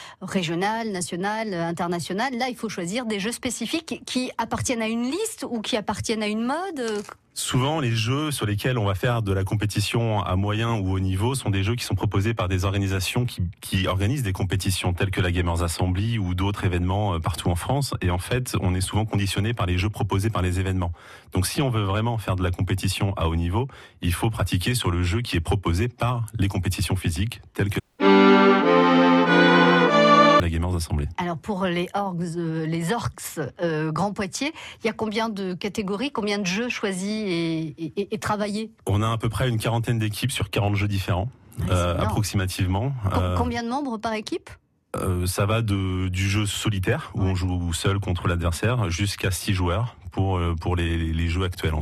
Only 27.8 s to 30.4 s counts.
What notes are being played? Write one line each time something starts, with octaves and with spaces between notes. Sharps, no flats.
G3 B3 D4 G4
F3 C4 A4
D3 F3 C4 B4
E3 A3 D4 D5